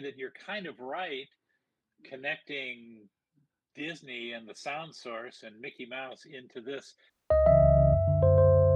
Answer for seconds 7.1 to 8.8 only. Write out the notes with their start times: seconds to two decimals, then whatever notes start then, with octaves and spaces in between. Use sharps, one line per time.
7.30 C#2 D#5
7.46 C#3 E3 E5
7.62 C#2
7.77 C#3 E3
7.92 F#2
8.08 D3
8.23 F#2 C5
8.38 D3 C5